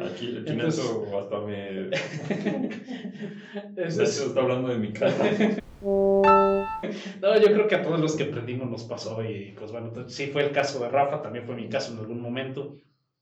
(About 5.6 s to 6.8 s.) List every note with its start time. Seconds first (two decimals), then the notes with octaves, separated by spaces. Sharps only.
5.85 G3
6.24 A5 E6